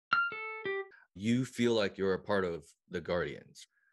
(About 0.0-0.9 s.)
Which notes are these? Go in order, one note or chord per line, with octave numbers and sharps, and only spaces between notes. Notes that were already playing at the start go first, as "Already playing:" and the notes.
F6
A4
G4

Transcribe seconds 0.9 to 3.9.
you feel like you're a part of the Guardians.